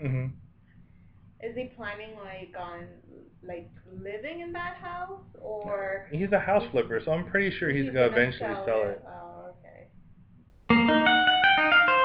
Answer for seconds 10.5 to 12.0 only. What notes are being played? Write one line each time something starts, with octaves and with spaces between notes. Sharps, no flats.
A#3
D#4
F#5
F#5
G5
D#4
F5
C5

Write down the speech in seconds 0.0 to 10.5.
hmm Is he planning like on like living in that house or He's a house flipper, so I'm pretty sure he's, gonna, eventually sell, it. Oh, okay.